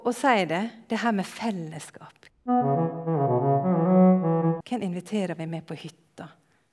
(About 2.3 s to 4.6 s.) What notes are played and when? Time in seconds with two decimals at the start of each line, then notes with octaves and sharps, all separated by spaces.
2.48 B3
2.62 C#3
2.76 E3
3.06 E3
3.17 C#3
3.28 B2
3.39 C#3
3.63 F#3
3.75 E3
3.86 F#3
4.21 E3
4.43 E3